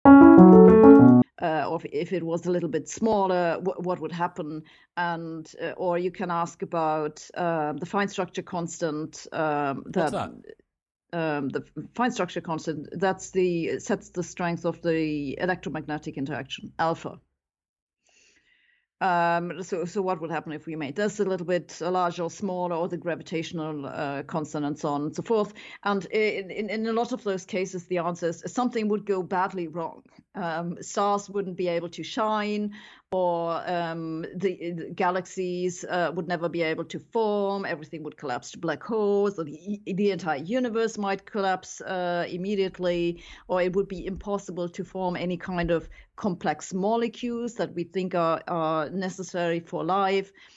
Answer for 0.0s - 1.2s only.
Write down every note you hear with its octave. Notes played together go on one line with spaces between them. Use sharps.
C#4
E4
F#3
A4
A3
C#4
B2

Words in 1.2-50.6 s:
uh, or if, it was a little bit smaller, wh- what would happen? And uh, or you can ask about um, the fine structure constant. Um, that, What's that? Um, the fine structure constant that's the sets the strength of the electromagnetic interaction alpha um, so, so what would happen if we made this a little bit larger or smaller, or the gravitational uh, constant, and so on and so forth? And in, in, in, a lot of those cases, the answer is something would go badly wrong. Um, stars wouldn't be able to shine, or um, the, the, galaxies uh, would never be able to form. Everything would collapse to black holes, or the, the entire universe might collapse uh, immediately, or it would be impossible to form any kind of complex molecules that we think are, are necessary for life.